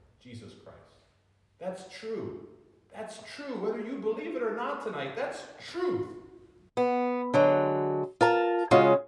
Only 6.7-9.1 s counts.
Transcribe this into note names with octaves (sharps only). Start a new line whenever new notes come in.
B3
D3 F#3 G#3
F4 A#4 A5
C#3 G#3 C#4 F4 F#4